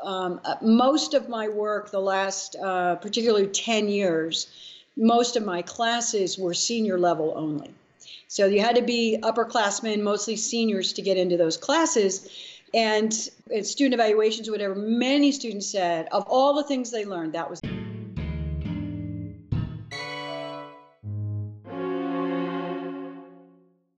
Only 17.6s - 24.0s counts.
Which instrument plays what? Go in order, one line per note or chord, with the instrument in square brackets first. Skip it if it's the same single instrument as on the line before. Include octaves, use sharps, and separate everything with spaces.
[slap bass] A2 F#3 G#3 A3
D2 E3 G3 G#3
E2 G#2 G#3 D4
A2 D#3
[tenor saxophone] D3 [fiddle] B4 C#6 [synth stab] B6 C#7
[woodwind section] E5
[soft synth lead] G#2
[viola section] F3 C#4 F4 F#4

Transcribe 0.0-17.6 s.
Um, uh, most of my work, the last uh, particularly 10 years, most of my classes were senior level only. So you had to be upperclassmen, mostly seniors, to get into those classes. And student evaluations, whatever, many students said of all the things they learned, that was